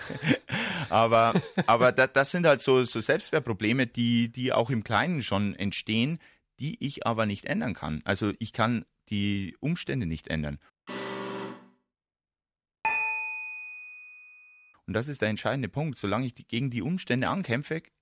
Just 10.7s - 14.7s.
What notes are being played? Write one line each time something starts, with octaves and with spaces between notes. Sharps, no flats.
B2 G3
A5 D#7